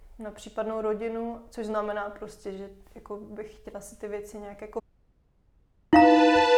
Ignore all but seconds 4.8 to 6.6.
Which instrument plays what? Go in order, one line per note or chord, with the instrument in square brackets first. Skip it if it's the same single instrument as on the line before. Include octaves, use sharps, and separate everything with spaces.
[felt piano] D#4 [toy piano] E4 F5 A#5 [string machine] B4 A5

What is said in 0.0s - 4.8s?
na případnou rodinu, což znamená prostě, že jako bych chtěla si ty věci nějak jako